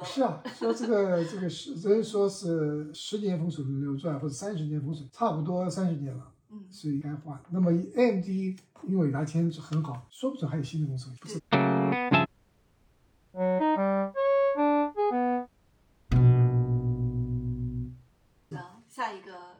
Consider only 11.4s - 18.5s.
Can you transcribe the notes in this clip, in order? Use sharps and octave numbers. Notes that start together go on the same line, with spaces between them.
C#3 F#3 A3 A#3
B3
G2 C#3 F3 G#4 E5 A5
F#3
D#4
G3
C#5
D4
G#4
B3
A#1 B2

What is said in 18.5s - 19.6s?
对的，下一个